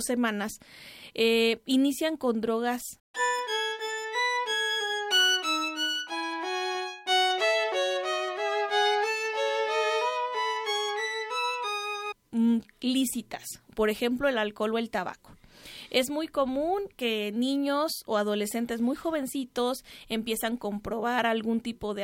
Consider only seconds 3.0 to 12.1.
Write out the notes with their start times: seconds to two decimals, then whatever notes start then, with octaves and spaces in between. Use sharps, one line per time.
3.16 B4 A6
3.48 A4 G#6
3.81 A4 A6
4.13 B4 B6
4.47 A4 G#6
4.80 G#4
5.11 F#4 F#6
5.44 D#4 E6
5.77 F#6
6.09 E4 G#5
6.42 F#4 G#5
7.08 F#4 F#5
7.40 A4 E5
7.72 F#4 C#5
8.05 D#5
8.37 G#4 E5
8.70 G#4 F#5
9.03 A4 A5
9.36 C#5
9.68 D#5
10.01 B4
10.33 A4 B5
10.66 G#4 C#6
10.98 A4 B6
11.31 B4 E6
11.63 G#4 D#6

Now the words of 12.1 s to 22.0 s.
mm, lícitas, por ejemplo, el alcohol o el tabaco. Es muy común que niños o adolescentes muy jovencitos empiezan a comprobar algún tipo de